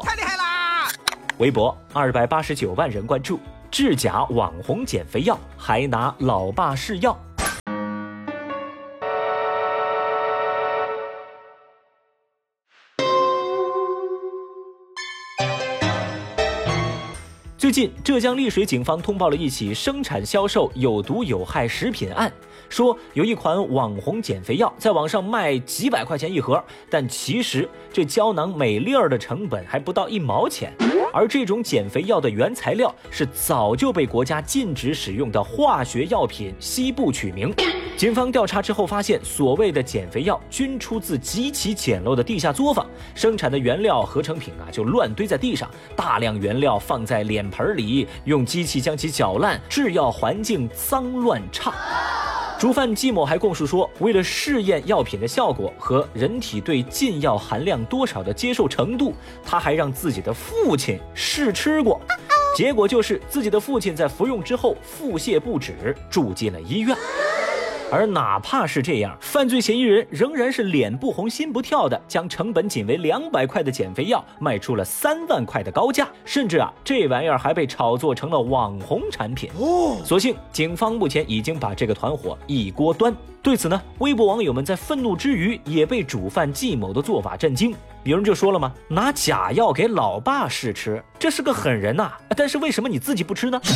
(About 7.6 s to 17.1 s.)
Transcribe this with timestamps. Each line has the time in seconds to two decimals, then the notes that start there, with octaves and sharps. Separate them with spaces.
7.67 G#2
8.28 D4
8.50 C#5
9.02 A4 C#5 D5 E5 F#5 A#5
12.99 F#4 C5
14.97 C6 A6 C#7
15.38 C3 D5 G5 D#7
15.60 C5
15.81 G#2 F#3 D#4 E5 A6 B6
16.38 C2 A4 D#5 E5 G5 A#6
16.66 A#2 D#3 E3 C#6 C7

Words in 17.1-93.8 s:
最近，浙江丽水警方通报了一起生产销售有毒有害食品案。说有一款网红减肥药在网上卖几百块钱一盒，但其实这胶囊每粒儿的成本还不到一毛钱，而这种减肥药的原材料是早就被国家禁止使用的化学药品西部曲名。警方调查之后发现，所谓的减肥药均出自极其简陋的地下作坊，生产的原料合成品啊就乱堆在地上，大量原料放在脸盆里，用机器将其搅烂，制药环境脏乱差。主犯季某还供述说，为了试验药品的效果和人体对禁药含量多少的接受程度，他还让自己的父亲试吃过，结果就是自己的父亲在服用之后腹泻不止，住进了医院。而哪怕是这样，犯罪嫌疑人仍然是脸不红心不跳的，将成本仅为两百块的减肥药卖出了三万块的高价，甚至啊，这玩意儿还被炒作成了网红产品。哦，所幸警方目前已经把这个团伙一锅端。对此呢，微博网友们在愤怒之余，也被主犯季某的做法震惊。有人就说了嘛？拿假药给老爸试吃，这是个狠人呐！但是为什么你自己不吃呢？